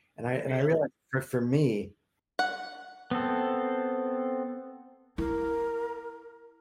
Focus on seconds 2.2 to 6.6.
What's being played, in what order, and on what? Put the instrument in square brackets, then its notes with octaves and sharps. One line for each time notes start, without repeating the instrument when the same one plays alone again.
[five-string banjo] F#5
[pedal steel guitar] B3 C4 A4
[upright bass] E4 [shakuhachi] A#4